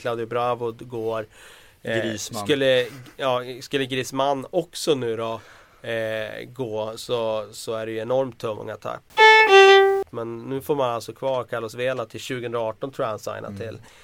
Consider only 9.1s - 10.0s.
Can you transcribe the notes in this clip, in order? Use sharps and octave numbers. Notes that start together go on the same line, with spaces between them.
A4
G4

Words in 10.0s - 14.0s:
Men nu får man alltså kvar Carlos Vela till 2018 tror jag han signar till.